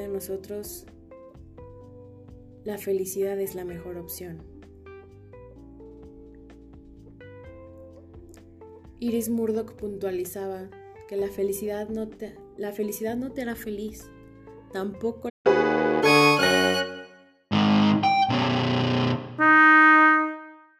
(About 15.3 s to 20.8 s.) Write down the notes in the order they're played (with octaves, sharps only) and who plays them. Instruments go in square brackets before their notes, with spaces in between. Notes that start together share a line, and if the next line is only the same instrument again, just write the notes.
[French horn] D#2 [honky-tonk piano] F#4 G#4 B4
[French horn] D3 [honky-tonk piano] A4 G#6 [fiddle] C#6 D#6
[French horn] F#2 [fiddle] C#4 F#6 [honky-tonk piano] F6 A#6
[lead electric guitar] G#2 D#3
G5
B2 C#4
[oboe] D#4